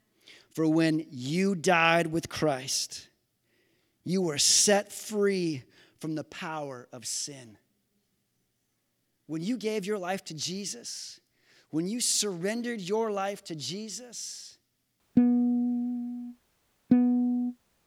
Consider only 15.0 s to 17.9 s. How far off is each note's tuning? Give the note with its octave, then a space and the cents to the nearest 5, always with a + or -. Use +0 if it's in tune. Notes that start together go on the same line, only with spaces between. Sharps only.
B3 -30
B3 -10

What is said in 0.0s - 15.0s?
For when you died with Christ, you were set free from the power of sin. When you gave your life to Jesus, when you surrendered your life to Jesus,